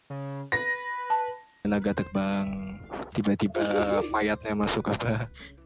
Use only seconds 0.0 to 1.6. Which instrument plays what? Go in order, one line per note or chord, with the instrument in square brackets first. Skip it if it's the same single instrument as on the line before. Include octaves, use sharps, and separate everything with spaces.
[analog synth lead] C#3
[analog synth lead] B4 [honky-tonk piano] A#6
[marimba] A5